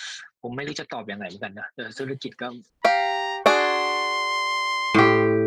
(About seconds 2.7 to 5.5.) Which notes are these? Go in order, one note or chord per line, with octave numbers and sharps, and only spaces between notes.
G4 F5 A#5
D4 F#4 G#4 C6
A2 G4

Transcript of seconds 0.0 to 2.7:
ผมไม่รู้จะตอบยังไงเหมือนกันนะแต่ธุรกิจก็